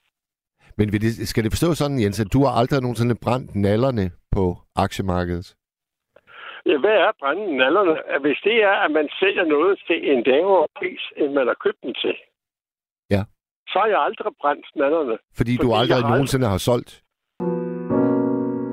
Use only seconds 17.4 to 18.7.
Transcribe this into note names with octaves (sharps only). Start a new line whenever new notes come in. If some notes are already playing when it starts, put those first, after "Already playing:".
Already playing: F3 B3 F#4
B2 A#3 C#4